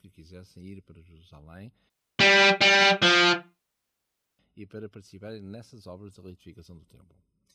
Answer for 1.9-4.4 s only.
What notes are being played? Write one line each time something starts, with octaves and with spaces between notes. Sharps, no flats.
G3
G3
F3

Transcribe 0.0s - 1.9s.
que quisessem ir para Jerusalém